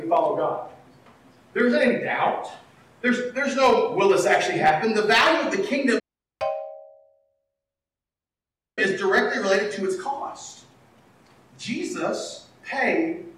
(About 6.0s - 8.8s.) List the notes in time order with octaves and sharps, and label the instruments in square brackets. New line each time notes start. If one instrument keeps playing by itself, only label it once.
[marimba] C#5 D#5 E5 G5 C6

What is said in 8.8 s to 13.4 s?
is directly related to its cost. Jesus paid